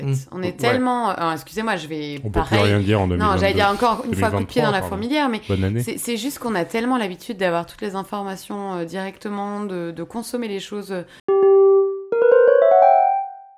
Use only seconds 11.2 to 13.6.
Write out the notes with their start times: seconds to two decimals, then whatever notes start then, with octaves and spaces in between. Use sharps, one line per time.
11.28 G4
11.43 G4
12.12 A#4
12.22 B4
12.32 C5
12.48 C#5
12.62 E5
12.71 F#5
12.82 G5